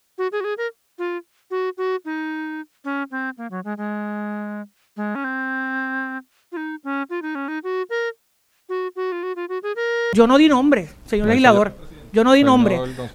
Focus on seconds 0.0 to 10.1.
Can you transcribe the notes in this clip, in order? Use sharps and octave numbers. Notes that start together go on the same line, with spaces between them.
F#4
G#4
F#4
G#4
A#4
F4
F#4
F#4
D#4
C#4
C4
A#3
F#3
G#3
G#3
G#3
C#4
C4
F4
D#4
C#4
F4
D#4
C#4
D#4
F#4
A#4
F#4
F#4
F4
F#4
F4
F#4
G#4
A#4